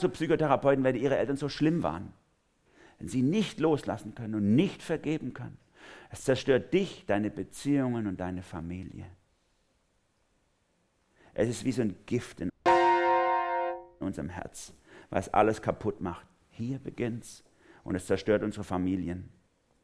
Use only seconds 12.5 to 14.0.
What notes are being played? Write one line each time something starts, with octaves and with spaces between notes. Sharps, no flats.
F4 C5 F#5 A#5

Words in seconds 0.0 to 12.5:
zu Psychotherapeuten, weil ihre Eltern so schlimm waren. Wenn sie nicht loslassen können und nicht vergeben können. Es zerstört dich, deine Beziehungen und deine Familie. Es ist wie so ein Gift in